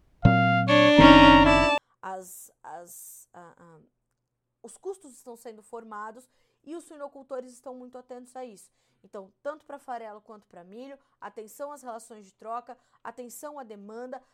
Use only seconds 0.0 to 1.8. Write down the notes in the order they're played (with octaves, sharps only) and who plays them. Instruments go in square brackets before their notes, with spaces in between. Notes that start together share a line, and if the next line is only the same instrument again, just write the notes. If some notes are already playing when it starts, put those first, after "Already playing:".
[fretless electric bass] A#2 F#3 C4 [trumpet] F5
[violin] D4 [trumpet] C#5
[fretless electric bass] F#1 D#3 C4 [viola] C#4 D#4 [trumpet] A#5
[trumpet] E4 [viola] D5 A5